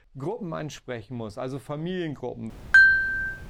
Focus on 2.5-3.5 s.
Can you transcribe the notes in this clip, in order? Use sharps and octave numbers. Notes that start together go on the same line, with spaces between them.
G6